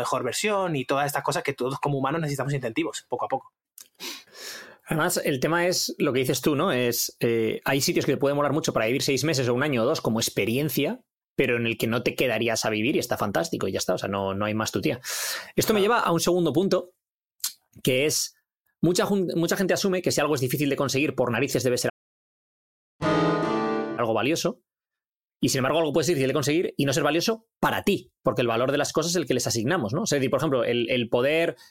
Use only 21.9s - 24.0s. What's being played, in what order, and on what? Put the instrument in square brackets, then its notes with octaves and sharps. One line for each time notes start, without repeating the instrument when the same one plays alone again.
[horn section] D3 G#3 [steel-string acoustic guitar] E3 D#4 E4
[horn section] D3 A3 G4 [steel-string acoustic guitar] A#3 D4 [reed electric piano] E4